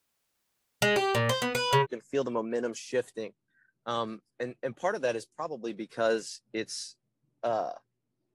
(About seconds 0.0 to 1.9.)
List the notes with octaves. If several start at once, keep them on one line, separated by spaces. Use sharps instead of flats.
G#3
G4
A#2
C5
B3
B4
C#3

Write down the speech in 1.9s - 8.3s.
can feel the momentum shifting, um, and and part of that is probably because it's uh,